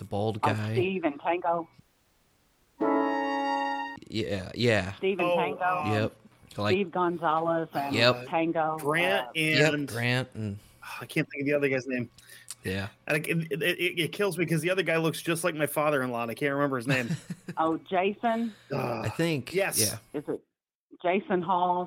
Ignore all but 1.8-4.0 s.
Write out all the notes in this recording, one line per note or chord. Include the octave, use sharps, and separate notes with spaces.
C#4 D#4 E4 A4 A#5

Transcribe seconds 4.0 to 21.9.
Yeah, yeah. Steve and Oh, Tango. um, Yep. Like Steve Gonsalves and Yep. Tango. Grant Uh, yep, and Grant and I can't think of the other guy's name. Yeah. And it, it, it, it kills me because the other guy looks just like my father-in-law, and I can't remember his name. oh, Jason. Ugh. I think yes. Yeah. Is it Jason Hall?